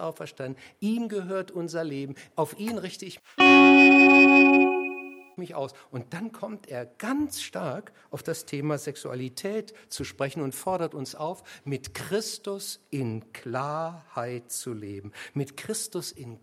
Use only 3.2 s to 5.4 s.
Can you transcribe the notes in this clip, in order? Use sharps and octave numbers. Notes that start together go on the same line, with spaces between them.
C#4 F#4 D#7